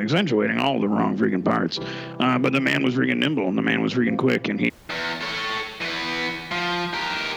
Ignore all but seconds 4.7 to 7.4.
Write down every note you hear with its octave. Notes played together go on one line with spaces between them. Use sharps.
E2
A4 C#5
E3 B3
F3
G4 A#4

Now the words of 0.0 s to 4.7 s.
accentuating all the wrong freaking parts. Uh, but the man was freaking nimble and the man was freaking quick and he